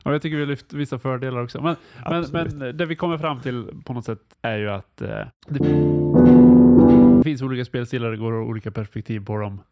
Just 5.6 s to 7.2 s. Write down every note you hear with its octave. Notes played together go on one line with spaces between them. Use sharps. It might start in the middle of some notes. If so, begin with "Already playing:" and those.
Already playing: F2 D3 F3 A3
E1 E2 D3 F3 B3
G1 G2 E3 G3 B3